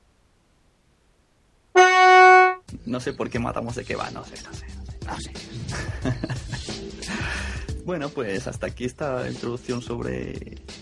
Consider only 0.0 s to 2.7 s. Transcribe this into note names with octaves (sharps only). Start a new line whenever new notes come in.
F#4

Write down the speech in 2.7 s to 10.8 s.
no sé por qué matamos de qué va, no sé, no sé. No sé. Bueno, pues hasta aquí esta introducción sobre